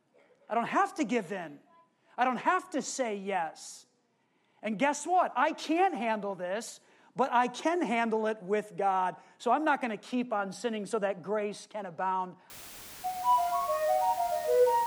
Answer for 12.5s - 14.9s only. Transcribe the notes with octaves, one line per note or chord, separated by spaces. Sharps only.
F#5
B5
F5
C#6
D#5
F#5
A#5
F5
D#5
B4
A#5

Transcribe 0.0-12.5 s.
I don't have to give in. I don't have to say yes. And guess what? I can't handle this, but I can handle it with God. So I'm not going to keep on sinning so that grace can abound.